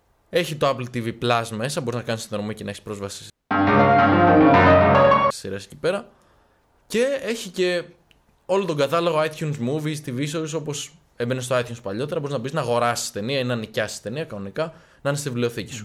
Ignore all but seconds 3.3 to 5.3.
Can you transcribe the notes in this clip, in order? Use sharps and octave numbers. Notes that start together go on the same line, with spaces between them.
G2
C#2
F5
G2
F3
D#3
C#3
F#2
D#5
C#2
C#5
C#6